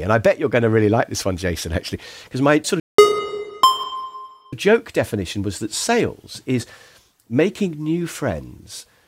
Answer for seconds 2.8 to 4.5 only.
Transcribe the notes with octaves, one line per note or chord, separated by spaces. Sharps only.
G#4
C6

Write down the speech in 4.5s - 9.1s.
of joke definition was that sales is making new friends